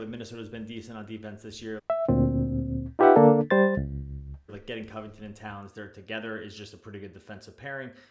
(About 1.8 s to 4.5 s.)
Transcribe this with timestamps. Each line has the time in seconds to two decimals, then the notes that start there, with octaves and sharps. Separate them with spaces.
1.90 E5
2.09 D2 A#2 C4
2.99 D#4 F4 G4 B4 E5 F#5
3.16 D3 A#3 D4 A4
3.50 G3 C5 A6
3.77 C#2